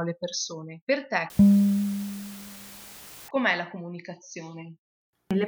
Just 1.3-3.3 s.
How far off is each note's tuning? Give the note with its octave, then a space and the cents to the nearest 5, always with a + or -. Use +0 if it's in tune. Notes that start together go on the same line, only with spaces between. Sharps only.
G3 +45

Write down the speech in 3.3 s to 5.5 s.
com'è la comunicazione? Le